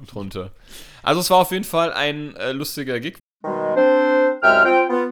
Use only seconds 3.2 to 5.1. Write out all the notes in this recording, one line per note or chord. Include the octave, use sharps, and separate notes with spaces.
B2 D#3 G3 G#3
C4 D4 C5
C2 F#2 G#3 E5 G5 F6
C4 F4 G5
B3 F4